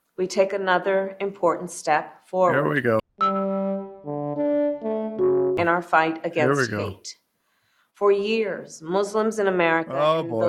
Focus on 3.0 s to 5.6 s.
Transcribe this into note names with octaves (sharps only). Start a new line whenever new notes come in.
G3 E6
D3
D4
A3
C#3 F#4